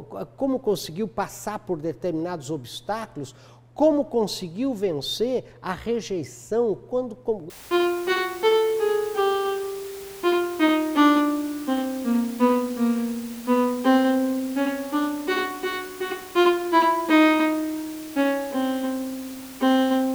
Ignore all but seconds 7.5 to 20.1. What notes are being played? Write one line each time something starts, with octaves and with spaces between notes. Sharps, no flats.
F4
F#4
A4
G#4
G4
F4
D#4
D4
C4
A#3
B3
A#3
B3
C4
C#4
D4
F#4
F#4
F#4
F4
E4
D#4
C#4
C4
C4